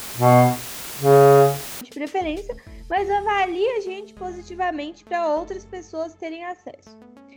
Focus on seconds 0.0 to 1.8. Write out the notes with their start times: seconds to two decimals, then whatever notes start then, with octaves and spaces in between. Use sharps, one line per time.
0.17 B2
0.97 C#3